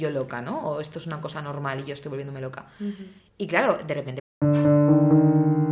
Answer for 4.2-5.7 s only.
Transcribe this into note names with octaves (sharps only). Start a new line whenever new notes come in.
D3
D3
D#3
D#3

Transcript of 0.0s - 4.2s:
yo loca, ¿no? O esto es una cosa normal y yo estoy volviéndome loca. Y claro, de repente